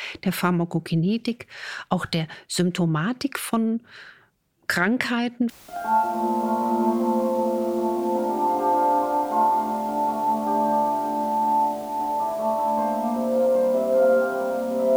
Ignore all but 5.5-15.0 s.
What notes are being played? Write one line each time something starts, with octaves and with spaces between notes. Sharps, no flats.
F5
G5
A3 A5
A#2
C5
A#2
A3 A#4
A#2 A#4
A3 C5
C4
A3
A#2
A#2
A3
C4
D3 A#4
G4
D4
F4
D3 G4
D3 F4
D4
F4
D3
A3 F4
D4
D3
D3
A3
A3
D3 G4
D3
A3
D3
D3
D3
D3
D3
D3
E4 D5
A3
E4
A#3 C5
A#3
C3
A#3 A#4
G3 C5
C3 E5
A#3 F5
C3
G5
G3
A#3
C3
E5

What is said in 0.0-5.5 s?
der Pharmakokinetik, auch der Symptomatik von Krankheiten.